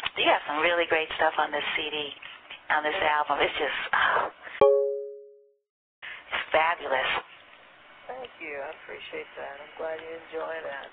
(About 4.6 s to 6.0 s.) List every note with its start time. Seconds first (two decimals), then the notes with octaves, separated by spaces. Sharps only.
4.61 G#4 C#5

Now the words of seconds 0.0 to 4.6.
you got some really great stuff on this CD, on this album. It's just, oh,